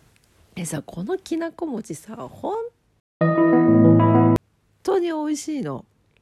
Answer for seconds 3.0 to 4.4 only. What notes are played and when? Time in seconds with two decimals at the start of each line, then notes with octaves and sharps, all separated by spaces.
3.21 E3 D#5
3.38 E4
3.53 B3
3.68 A2
3.84 E3
4.00 E4
4.15 B3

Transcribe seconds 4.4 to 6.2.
当に美味しいの。